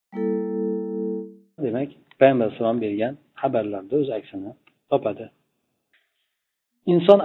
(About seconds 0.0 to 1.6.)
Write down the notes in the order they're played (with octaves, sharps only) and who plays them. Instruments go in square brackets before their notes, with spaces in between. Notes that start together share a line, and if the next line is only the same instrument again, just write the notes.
[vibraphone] G3 A#3 E4 A4